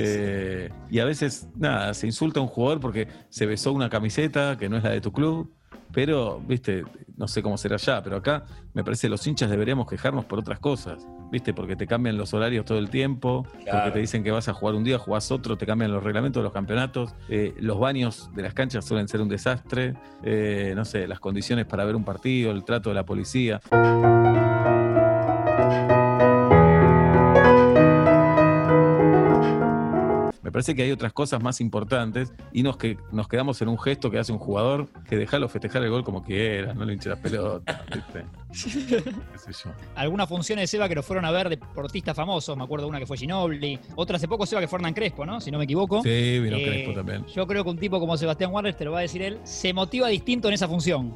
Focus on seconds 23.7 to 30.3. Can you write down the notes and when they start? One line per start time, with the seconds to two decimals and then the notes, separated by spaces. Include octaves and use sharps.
23.72 A#2 A#4
24.03 A#2 F#5
24.25 F#5
24.34 E4 E5
24.65 A#2 D#5
24.96 E4 E5
25.27 E4 F#5
25.47 D#5
25.58 B2 E5
25.89 B2 D#5
26.20 B3 D#5
26.51 E2 G#4
26.82 B2
27.14 B2
27.35 C#5
27.44 B3 B4
27.75 D#3 D#5
28.06 D#3 E5
28.37 D#3 D#5
28.68 D#3 B4
28.99 D#3 G#4
29.13 F#4
29.25 A#3 G#4
29.61 A#3
29.93 E4 F#4
30.10 G#4